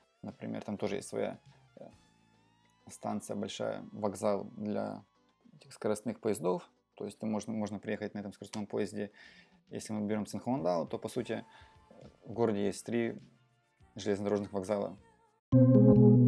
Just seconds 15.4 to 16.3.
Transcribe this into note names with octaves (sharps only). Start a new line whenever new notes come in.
B2 C4
G#3
B2